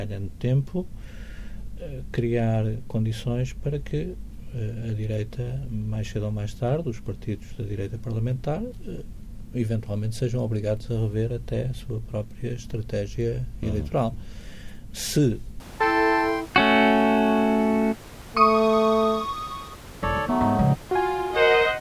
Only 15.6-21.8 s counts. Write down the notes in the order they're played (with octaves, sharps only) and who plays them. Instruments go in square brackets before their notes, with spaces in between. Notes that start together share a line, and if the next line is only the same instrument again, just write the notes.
[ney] E4 [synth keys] A4 [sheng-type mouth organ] G5 C6 [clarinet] A5
[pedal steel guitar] A3 C#4 F#4
[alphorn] A3 [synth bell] C#6 D#6
[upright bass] E1 E3 [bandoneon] A4 C#5 D5
[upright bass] D#3
[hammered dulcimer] F#3 [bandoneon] A3 [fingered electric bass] B3
[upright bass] G#2 [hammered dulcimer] D#4
[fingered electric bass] A2 F3 G#3 [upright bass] C#3
[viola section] F4 [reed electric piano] F#4 G#5
[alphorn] A#4 [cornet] C5 [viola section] D#5 F#5